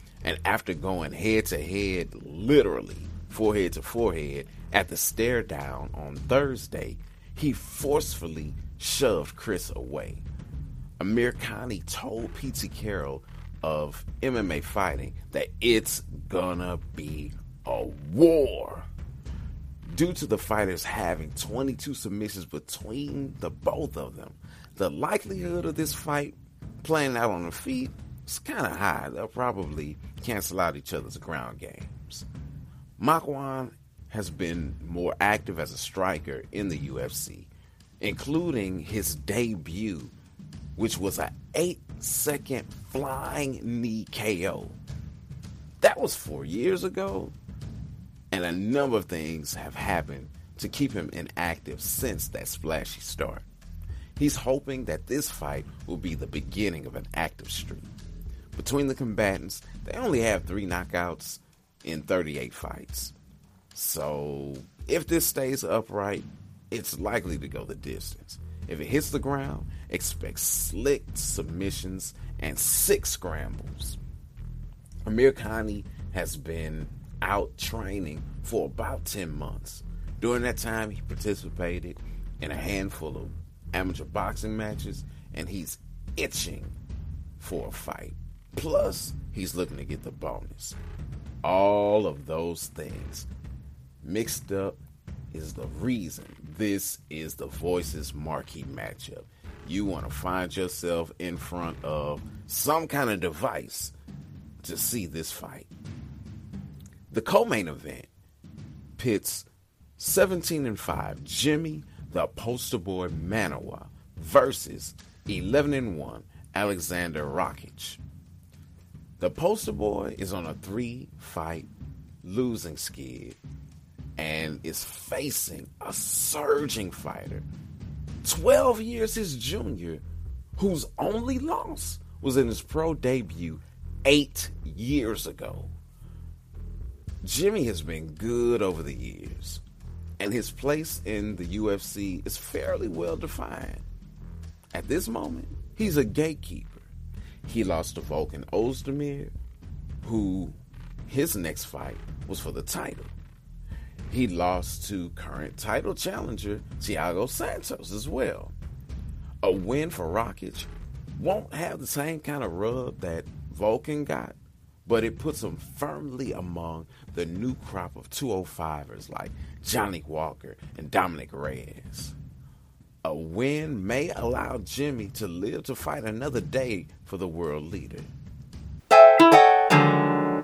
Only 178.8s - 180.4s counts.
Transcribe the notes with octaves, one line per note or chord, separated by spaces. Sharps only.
A4 C5 E5 G5 G#5
E4
A4 C#5 D#5 F#5 G5
D3 D#3 F3 F#3 G#3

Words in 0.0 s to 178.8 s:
And after going head to head, literally forehead to forehead, at the stare down on Thursday, he forcefully shoved Chris away. Amirkhani told Pete Carroll of MMA fighting that it's gonna be a war. Due to the fighters having 22 submissions between the both of them, the likelihood of this fight playing out on the feet is kind of high. They'll probably cancel out each other's ground games. Makwan has been more active as a striker in the UFC, including his debut, which was an eight second flying knee KO. That was four years ago, and a number of things have happened to keep him inactive since that splashy start. He's hoping that this fight will be the beginning of an active streak. Between the combatants, they only have three knockouts in 38 fights. So, if this stays upright, it's likely to go the distance. If it hits the ground, expect slick submissions and six scrambles. Amir Amirkhani has been out training for about 10 months. During that time, he participated in a handful of amateur boxing matches, and he's itching for a fight. Plus, he's looking to get the bonus. All of those things mixed up is the reason this is the Voices marquee matchup. You want to find yourself in front of some kind of device to see this fight. The co-main event pits 17 and 5 Jimmy the poster boy Manuwa versus 11 and 1 Alexander Rakic. The poster boy is on a three fight losing skid and is facing a surging fighter, 12 years his junior, whose only loss was in his pro debut eight years ago. Jimmy has been good over the years, and his place in the UFC is fairly well defined. At this moment, he's a gatekeeper. He lost to Volkan Ozdemir, who his next fight was for the title. He lost to current title challenger Thiago Santos as well. A win for Rakic won't have the same kind of rub that Volkan got, but it puts him firmly among the new crop of 205ers like Johnny Walker and Dominick Reyes. A win may allow Jimmy to live to fight another day for the world leader.